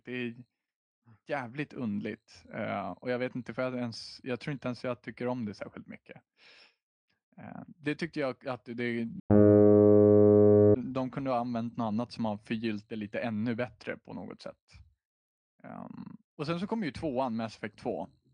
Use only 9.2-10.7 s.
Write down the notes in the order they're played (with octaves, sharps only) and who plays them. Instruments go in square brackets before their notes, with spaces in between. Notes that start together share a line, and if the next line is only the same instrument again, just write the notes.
[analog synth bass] G#2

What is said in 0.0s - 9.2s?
Det är jävligt undligt. Eh, och jag vet inte, för jag, ens, jag tror inte ens jag tycker om det särskilt mycket. Eh, det tyckte jag att det,